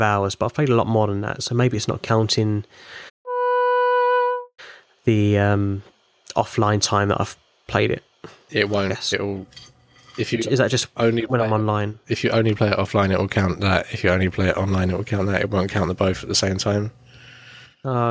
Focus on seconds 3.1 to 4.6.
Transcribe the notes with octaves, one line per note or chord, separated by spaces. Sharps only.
B4